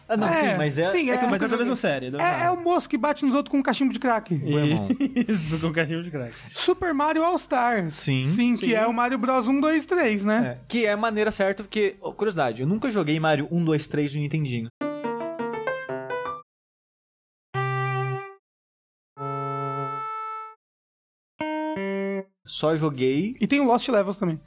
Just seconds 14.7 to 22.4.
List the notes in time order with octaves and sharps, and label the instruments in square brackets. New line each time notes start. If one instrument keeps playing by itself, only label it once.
[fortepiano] D4
A#3
E4
A#3
A4
C5
C3
B4
D6
[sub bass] C3 [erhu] G4
[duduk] C#3 [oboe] A4
[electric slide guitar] D#4
G3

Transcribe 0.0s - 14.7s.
Ah, não, sim, mas é... sim, é que eu Mas é da mesma série. da É, é o moço que bate nos outros com um cachimbo de crack. Goemon. Isso, com cachimbo de crack. Super Mario All Stars. Sim. Sim, que é o Mario Bros 1, 2, 3, né? É, que é a maneira certa, porque, curiosidade, eu nunca joguei Mario 1, 2, 3 no Nintendinho.